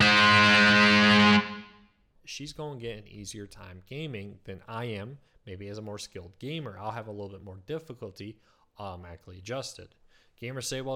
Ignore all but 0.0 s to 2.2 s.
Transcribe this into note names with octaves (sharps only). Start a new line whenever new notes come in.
G#3 C5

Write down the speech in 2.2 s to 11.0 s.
she's going to get an easier time gaming than I am. Maybe as a more skilled gamer, I'll have a little bit more difficulty automatically adjusted. Gamers say, well,